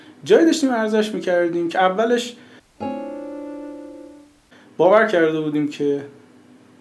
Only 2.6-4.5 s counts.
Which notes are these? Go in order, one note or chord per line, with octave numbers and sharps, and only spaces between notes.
A3 C4 D4 E4 F4 C5 C#5 G#5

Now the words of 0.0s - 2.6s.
جایی داشتیم ارزش می‌کردیم که اولش